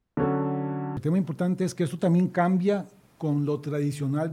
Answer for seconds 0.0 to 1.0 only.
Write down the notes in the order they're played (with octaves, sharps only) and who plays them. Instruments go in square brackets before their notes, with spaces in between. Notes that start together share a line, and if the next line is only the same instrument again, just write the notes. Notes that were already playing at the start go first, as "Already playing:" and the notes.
[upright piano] D3 F#3 C#4 F#4 A4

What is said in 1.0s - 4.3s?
el tema importante es que eso también cambia con lo tradicional